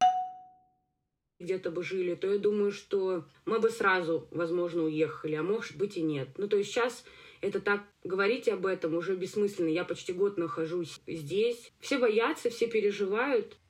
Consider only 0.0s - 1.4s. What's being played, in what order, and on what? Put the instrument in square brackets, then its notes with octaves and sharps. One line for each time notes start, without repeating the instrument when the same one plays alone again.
[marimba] F#5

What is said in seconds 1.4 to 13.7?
где-то бы жили, то я думаю, что мы бы сразу, возможно, уехали, а может быть и нет. Ну, то есть сейчас это так говорить об этом уже бессмысленно. Я почти год нахожусь здесь. Все боятся, все переживают.